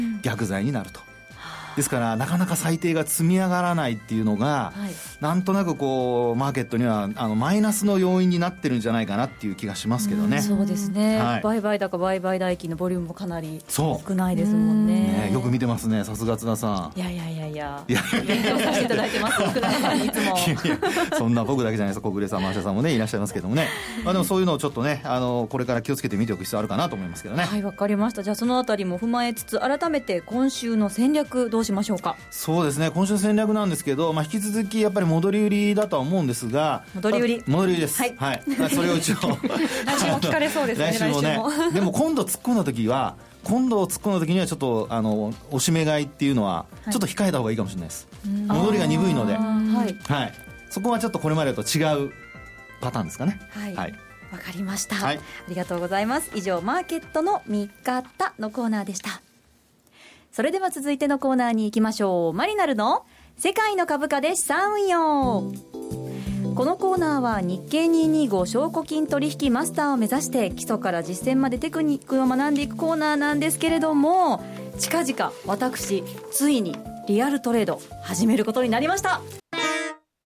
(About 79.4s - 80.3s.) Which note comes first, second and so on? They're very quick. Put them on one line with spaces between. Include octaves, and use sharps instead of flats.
E4 A#4 D#4